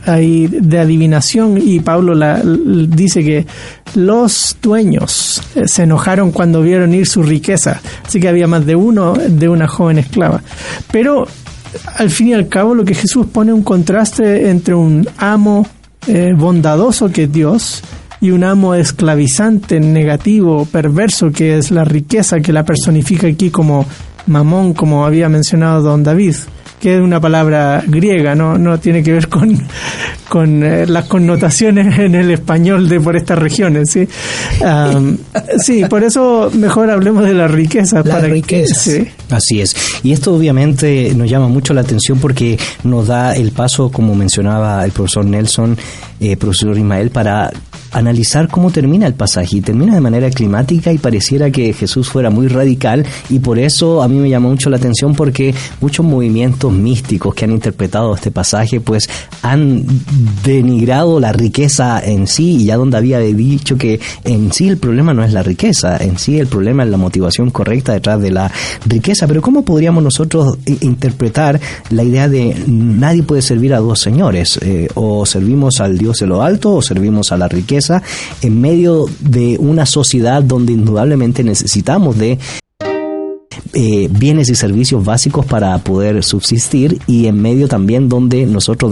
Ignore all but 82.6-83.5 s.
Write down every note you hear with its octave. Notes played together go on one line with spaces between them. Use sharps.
D#4 G4